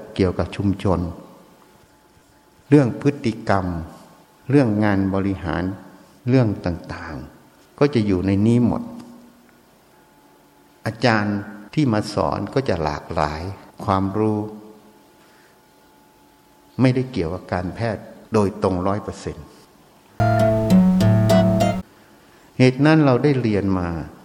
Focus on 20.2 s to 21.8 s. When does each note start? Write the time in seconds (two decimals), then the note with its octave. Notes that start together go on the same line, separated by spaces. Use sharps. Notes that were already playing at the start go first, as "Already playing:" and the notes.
Already playing: A2 F5
20.39 A3
20.70 F#3
21.00 A2
21.29 F#3 E5 F#5
21.60 F#3 D#5 F5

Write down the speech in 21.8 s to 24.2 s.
เหตุนั้นเราได้เรียนมา